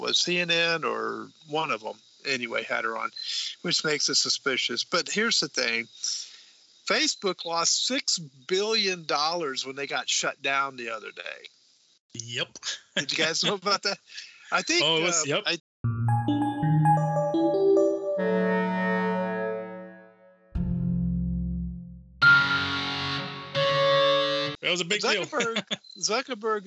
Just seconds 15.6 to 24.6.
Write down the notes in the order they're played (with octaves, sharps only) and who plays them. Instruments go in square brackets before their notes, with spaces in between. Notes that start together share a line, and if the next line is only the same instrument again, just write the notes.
[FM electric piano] A#2
G#5
D4
G#5
D#3
G#5
D5
D5
E4
G4
D5
[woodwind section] A2 F#3
[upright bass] C2 F3
[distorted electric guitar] C#3 F#3 [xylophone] F6
[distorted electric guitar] D3 [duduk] C#5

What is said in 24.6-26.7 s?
that was a big deal. Zuckerberg, Zuckerberg